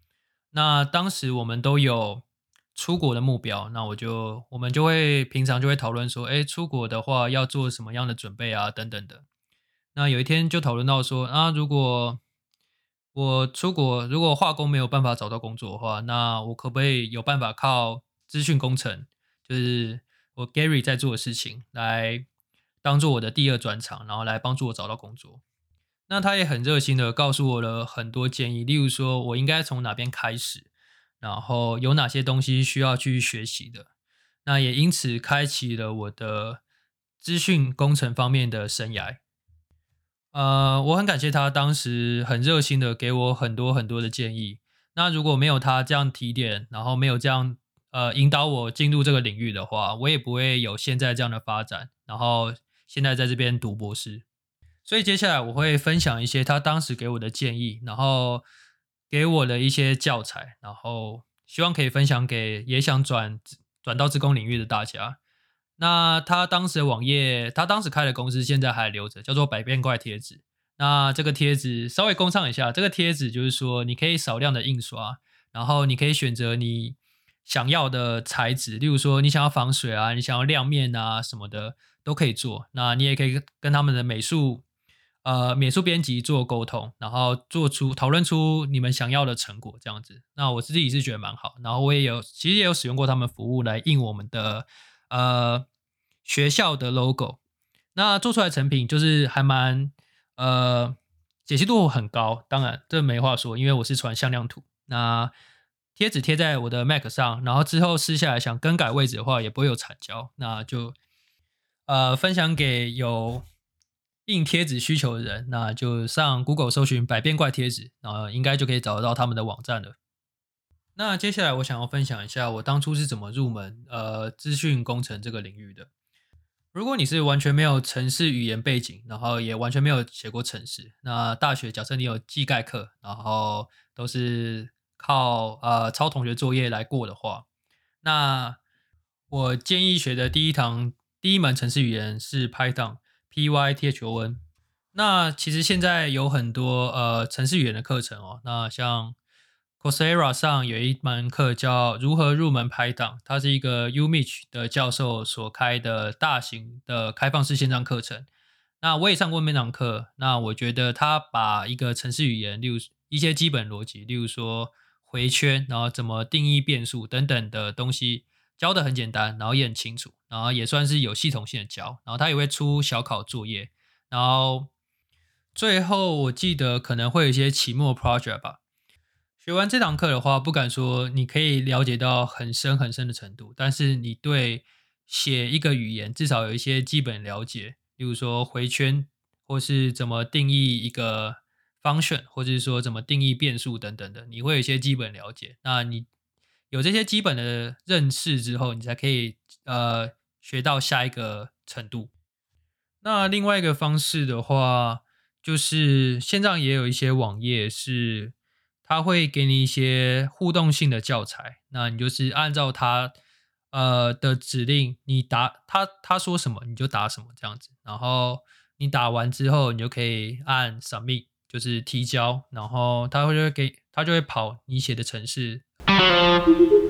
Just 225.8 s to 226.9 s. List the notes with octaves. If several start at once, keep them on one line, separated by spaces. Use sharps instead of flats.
G3
F#3
F3
E4
F4
G#4